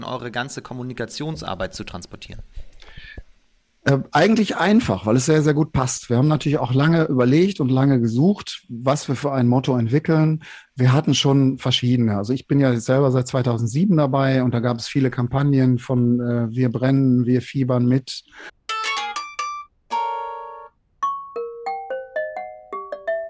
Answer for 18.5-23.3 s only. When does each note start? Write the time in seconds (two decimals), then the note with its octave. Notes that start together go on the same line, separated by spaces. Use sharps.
18.69 A4
18.84 A4 C#5 C#6
18.97 A#3 G#4
19.16 D6
19.39 D6
19.90 A4 A#4 C#5 D5
21.03 C#6
21.36 A#4
21.66 G5
21.90 C5
22.16 D#5
22.37 F#5
22.73 G4
22.92 D5
23.08 E5